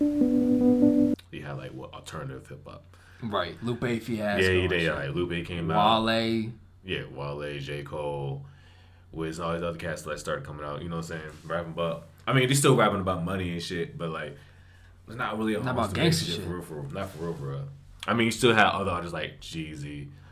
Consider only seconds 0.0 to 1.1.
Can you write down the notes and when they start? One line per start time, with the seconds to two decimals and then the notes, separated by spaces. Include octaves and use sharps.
0.01 D4
0.21 B3
0.41 B3
0.61 B3
0.82 D4